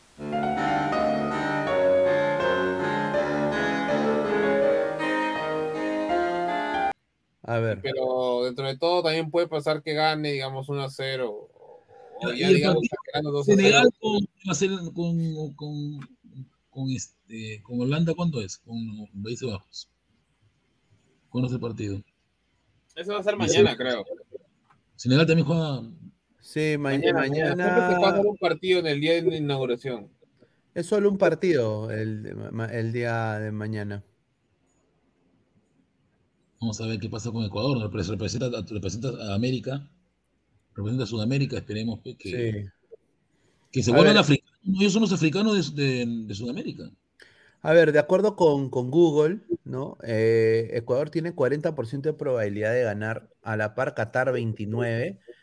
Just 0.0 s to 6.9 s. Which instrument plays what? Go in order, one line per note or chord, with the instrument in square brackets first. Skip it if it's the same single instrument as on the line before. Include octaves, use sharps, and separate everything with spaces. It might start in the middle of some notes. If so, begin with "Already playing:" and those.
[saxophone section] D2
[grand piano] F5
F#5
[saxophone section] D3 G3 C4 D#4
[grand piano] F5
[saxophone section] D2 [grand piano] D#5
[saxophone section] D3 G3 C4 D#4
[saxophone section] F#2 [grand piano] C#5
[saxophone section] D3 F3 G#3
[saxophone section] F#2 [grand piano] C5
[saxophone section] D3 F3 G#3
[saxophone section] D2 [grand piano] D5
[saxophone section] C#3 E3 G#3
[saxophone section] D2 [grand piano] D5
[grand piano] A4
[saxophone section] C#3 E3 G#3 [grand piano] G#4
[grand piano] C#5
[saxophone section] D#3 [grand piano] D5
[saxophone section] G#3 C4 D#4
[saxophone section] D#3 [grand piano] D#5
[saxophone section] G#3 C4 D#4
[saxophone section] F3 [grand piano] F5
[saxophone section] A3 D4 F4 G#4
[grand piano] G5